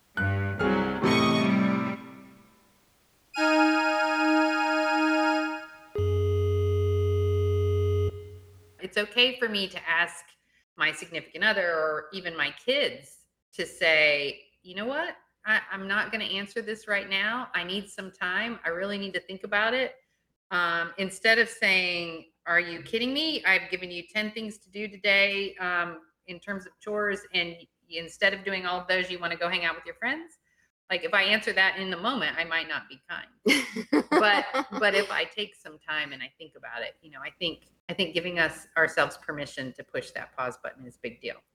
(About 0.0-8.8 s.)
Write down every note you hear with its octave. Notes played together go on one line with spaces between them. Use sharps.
G2 F#6
C2 F#3 G#4 F6
E2 A2 C3 A3 D#5 C#6
G3
D#4 G#5 F6 D#7
F#2 G#4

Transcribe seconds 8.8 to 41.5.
It's okay for me to ask my significant other or even my kids to say, you know what? I, I'm not going to answer this right now. I need some time. I really need to think about it. Um, instead of saying, Are you kidding me? I've given you 10 things to do today um, in terms of chores. And instead of doing all of those, you want to go hang out with your friends. Like if I answer that in the moment, I might not be kind but but if I take some time and I think about it, you know, I think I think giving us ourselves permission to push that pause button is a big deal.